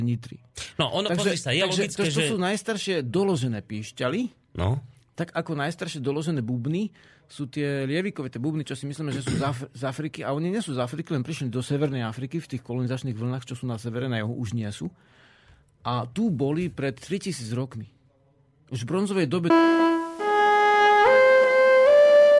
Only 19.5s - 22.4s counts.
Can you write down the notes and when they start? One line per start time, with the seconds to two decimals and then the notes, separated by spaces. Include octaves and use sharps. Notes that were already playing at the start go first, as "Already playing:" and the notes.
Already playing: E4
20.23 G#4
21.05 C5
21.46 C5
21.87 D5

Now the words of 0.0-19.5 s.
Nitry. No, ono, takže, sa, je takže logické, to, to že... sú najstaršie doložené píšťaly, No. Tak ako najstaršie doložené bubny sú tie lievikovité bubny, čo si myslíme, že sú z, Af- z Afriky. A oni nie sú z Afriky, len prišli do Severnej Afriky v tých kolonizačných vlnách, čo sú na severe, na juhu už nie sú. A tu boli pred 3000 rokmi. Už v bronzovej dobe